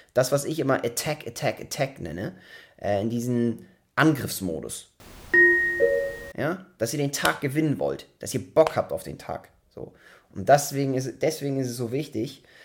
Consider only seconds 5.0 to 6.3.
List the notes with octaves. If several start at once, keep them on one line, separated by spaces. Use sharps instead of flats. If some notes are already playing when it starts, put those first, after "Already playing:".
F4 A#6
A#4 C#5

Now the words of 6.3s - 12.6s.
Ja, dass ihr den Tag gewinnen wollt, dass ihr Bock habt auf den Tag. So. Und deswegen ist, deswegen ist es so wichtig,